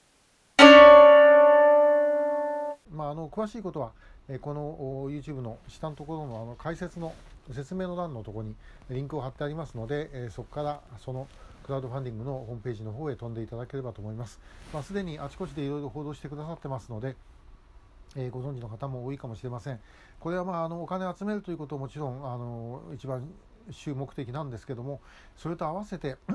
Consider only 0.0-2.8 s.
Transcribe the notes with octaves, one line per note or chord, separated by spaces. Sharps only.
C#4 D4 C#5 D5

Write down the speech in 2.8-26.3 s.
まあ、あの詳しいことは、えこの YouTube の下のところのあの解説の 説明の欄のところにリンクを貼ってありますので、えそこからそのクラウドファンディングのホームページの方へ飛んでいただければと思います。まあ、すでにあちこちでいろいろ報道してくださってますので、え、ご存知の方も多いかもしれません。これはまああのお金を集めるということももちろんあの一番主目的なんですけどもそれと合わせて